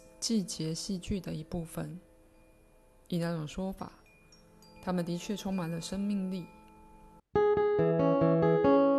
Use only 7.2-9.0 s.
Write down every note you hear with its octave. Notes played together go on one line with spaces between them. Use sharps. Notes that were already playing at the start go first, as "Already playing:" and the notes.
G#4
G#4
E3
C#4
E3
G#4
C#4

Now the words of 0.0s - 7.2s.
季节戏剧的一部分。以那种说法。他们的确充满了生命力。